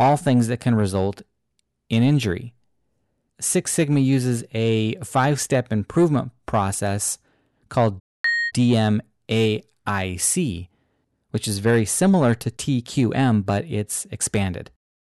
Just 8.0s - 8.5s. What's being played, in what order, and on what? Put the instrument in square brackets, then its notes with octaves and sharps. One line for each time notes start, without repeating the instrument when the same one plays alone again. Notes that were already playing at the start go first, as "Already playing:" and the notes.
[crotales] A#6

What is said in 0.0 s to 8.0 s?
all things that can result in injury. Six Sigma uses a five step improvement process called